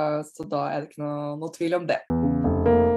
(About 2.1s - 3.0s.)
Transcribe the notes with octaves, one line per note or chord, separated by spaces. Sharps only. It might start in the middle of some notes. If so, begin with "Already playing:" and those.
Already playing: E2
C#3
F1
A#3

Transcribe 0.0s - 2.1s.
så, da er det ikke noe, noe, tvil om det.